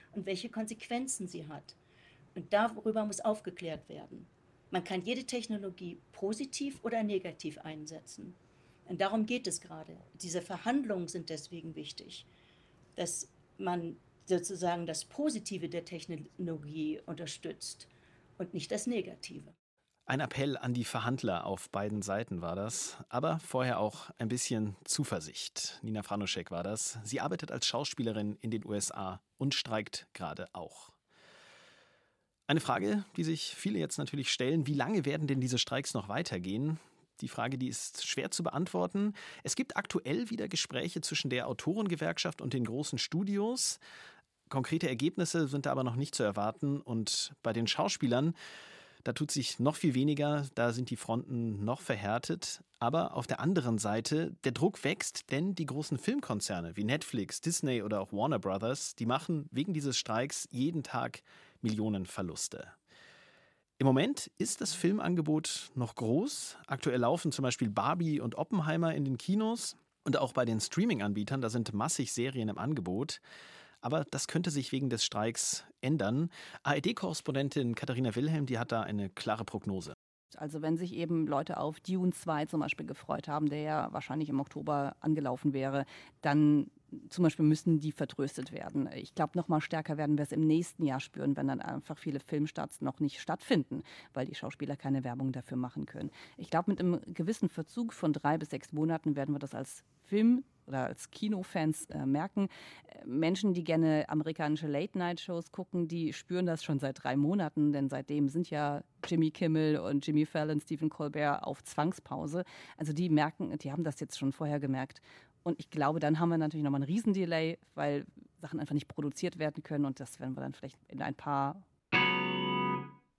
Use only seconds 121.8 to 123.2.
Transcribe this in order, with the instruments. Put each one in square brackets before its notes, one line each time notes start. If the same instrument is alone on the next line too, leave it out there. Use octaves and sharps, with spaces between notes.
[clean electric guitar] C#2 F#3 B3 C#5